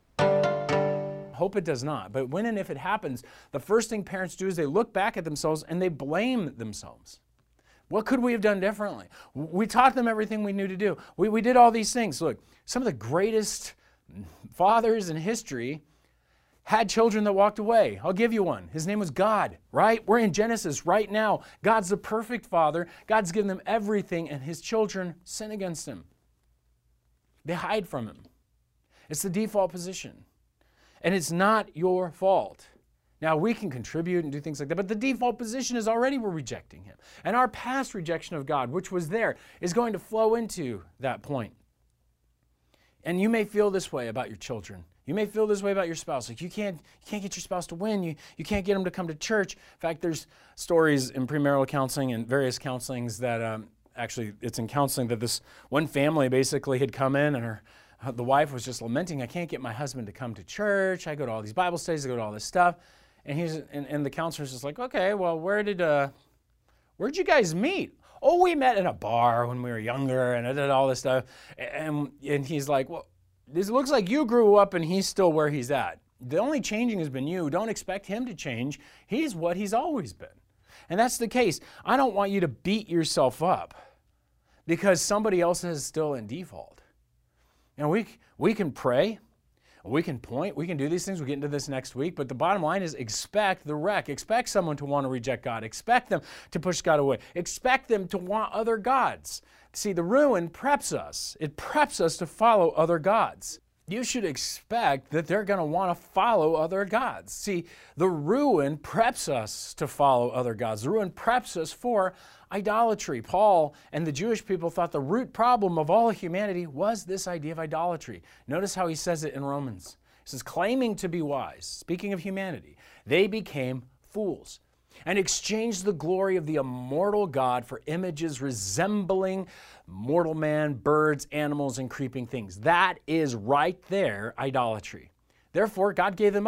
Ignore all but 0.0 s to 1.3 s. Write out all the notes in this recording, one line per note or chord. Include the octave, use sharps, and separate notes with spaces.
D3 G3 D4
F4
D3 G3 A4